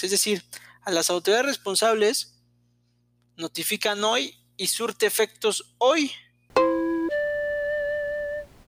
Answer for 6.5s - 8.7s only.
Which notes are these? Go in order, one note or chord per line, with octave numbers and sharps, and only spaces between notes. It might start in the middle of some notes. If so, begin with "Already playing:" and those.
E4 C5
D5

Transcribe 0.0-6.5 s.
Es decir, a las autoridades responsables notifican hoy y surte efectos hoy